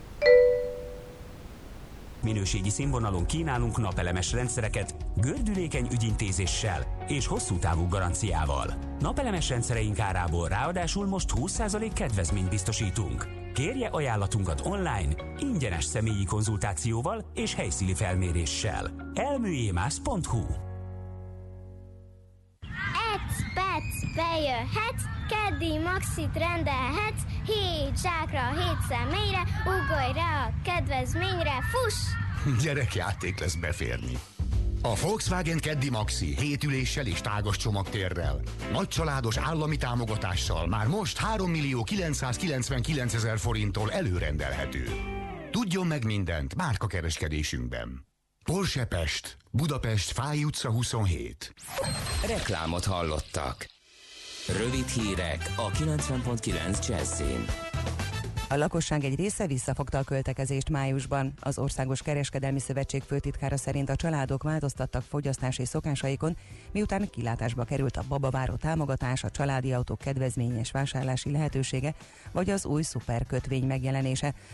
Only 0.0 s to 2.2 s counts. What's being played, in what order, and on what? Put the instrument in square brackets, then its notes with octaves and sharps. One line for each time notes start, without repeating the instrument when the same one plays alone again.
[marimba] B4 D5